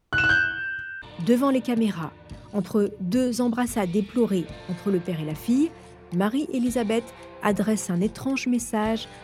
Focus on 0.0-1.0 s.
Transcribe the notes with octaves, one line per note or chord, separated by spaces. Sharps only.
F#6
E7
F#6
G6